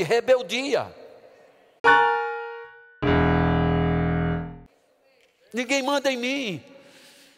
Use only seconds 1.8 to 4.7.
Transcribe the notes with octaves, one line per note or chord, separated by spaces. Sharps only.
A#4 G#5 A#5 C#6 F#6 A6
E1 E2